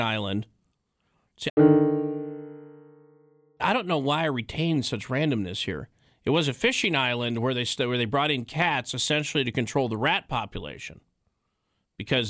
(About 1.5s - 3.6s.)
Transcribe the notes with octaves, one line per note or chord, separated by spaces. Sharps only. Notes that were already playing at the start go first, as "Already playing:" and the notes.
D3 D#3